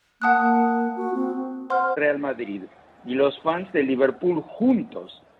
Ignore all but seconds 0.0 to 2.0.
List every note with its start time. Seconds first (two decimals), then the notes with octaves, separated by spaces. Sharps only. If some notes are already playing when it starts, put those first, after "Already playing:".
0.21 A#3 F#5 A5 D#6 F#6
0.97 F#4
1.14 C4
1.70 C5 F#5 C6 F6